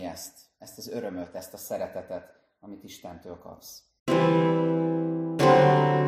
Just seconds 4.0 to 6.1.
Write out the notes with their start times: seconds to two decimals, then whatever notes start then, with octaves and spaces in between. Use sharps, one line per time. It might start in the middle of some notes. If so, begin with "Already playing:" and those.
4.08 E3 G3 C4 E4
5.39 D3 F#3 G3 C4 F#4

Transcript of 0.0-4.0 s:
ezt, ezt az örömöt, ezt a szeretetet, amit Istentől kapsz.